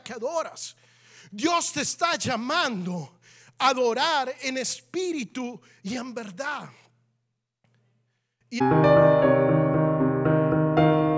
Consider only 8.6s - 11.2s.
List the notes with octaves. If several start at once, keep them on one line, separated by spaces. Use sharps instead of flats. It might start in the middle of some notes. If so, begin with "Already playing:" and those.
Already playing: C3 G#5
D#3
D5
D#3
C3 C#5
D#3
D#3
C3
D#3
D#3
D#3 F5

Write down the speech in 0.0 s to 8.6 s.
que adoras. Dios te está llamando adorar en espíritu y en verdad. Y